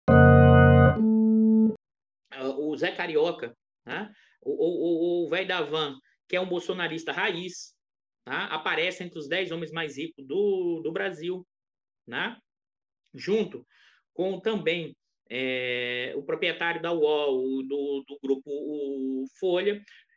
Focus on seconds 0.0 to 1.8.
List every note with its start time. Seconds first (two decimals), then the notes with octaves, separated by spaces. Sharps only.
0.08 F2 C#3 A#3 C5 D#5 F#5
0.96 A3